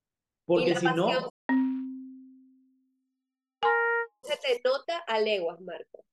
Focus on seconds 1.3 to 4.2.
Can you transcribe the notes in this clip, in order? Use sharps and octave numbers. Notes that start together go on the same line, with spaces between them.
C4
A#4 G#5 C6